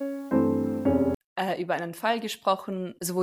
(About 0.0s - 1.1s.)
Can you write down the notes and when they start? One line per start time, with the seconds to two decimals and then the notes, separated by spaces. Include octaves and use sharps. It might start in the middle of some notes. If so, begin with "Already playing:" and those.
Already playing: C#4 C#5
0.31 G2 E3 A3 C4 C5
0.85 F1 E2 C3 C#4 C#5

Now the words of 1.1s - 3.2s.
äh, über einen Fall gesprochen, also wo